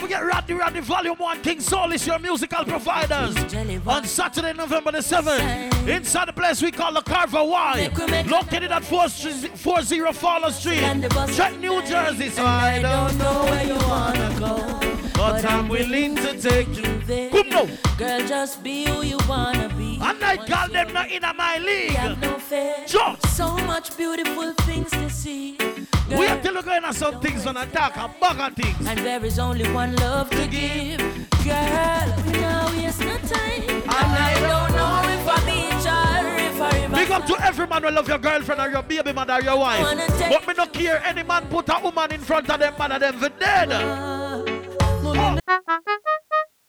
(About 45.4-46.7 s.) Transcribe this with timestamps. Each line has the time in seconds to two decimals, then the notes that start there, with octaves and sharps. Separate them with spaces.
45.49 F#4
45.69 E4
45.88 G#4
46.07 D#5
46.32 D#5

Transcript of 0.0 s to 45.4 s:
forget Rodney Rodney Volume 1 King Soul is your musical providers on Saturday, November the 7th. Inside the place we call the Carver Y. Located at 40 40 Fowler Street, Trenton, New Jersey. So I don't know where you wanna go, but I'm willing to take you there. Come now. Girl, just be who you wanna be. And I call them not in my league. Have no fear. Jump. So much beautiful things to see. We have to look at some things on attack and bag on things. And there is only one love to give. Girl, now it's not time. And I don't know if I beat or if I Big up to every man who love your girlfriend or your baby mother or your wife. But me not care any man put a woman in front of them man of them for dead. Mommy,